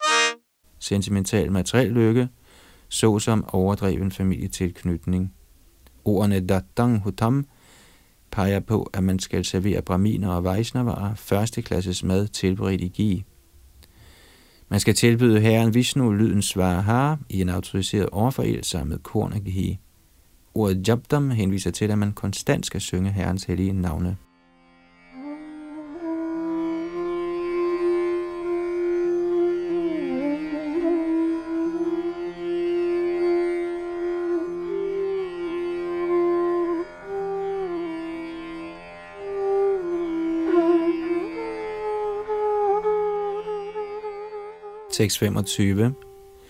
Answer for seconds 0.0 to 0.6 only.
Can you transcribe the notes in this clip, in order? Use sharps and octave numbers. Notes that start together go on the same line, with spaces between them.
A#3 D#4 D#5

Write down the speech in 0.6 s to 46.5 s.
sentimental materiel lykke, såsom overdreven familietilknytning. Ordene datang hutam peger på, at man skal servere braminer og vejsnavarer førsteklasses mad tilberedt i gi. Man skal tilbyde herren Vishnu lyden svarha i en autoriseret overforel med korn og ghee. Ordet jabdam henviser til, at man konstant skal synge herrens hellige navne. 6.25